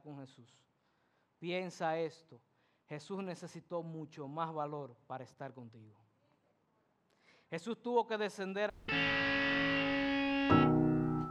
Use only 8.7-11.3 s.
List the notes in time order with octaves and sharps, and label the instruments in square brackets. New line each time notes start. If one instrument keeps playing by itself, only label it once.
[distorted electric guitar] C#4 A4
[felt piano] B1 D#3 E6